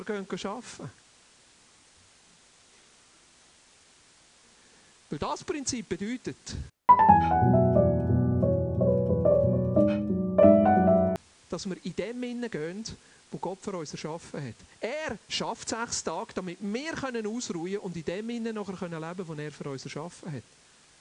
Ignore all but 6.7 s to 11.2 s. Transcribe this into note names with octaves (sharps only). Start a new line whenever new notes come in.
B5
A5
E2 G#5
F#5
B2 F#3
E5
E2 D5
B2 F#3
E2 C#5
B2 F#3 C#5
B4
E2 B4
D5
C#5
B2 F#3
C#5
G#2 D5
F#3
D5
G#2 E5
F#5
F#3
E5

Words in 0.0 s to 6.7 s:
gehen arbeiten. Weil das Prinzip bedeutet,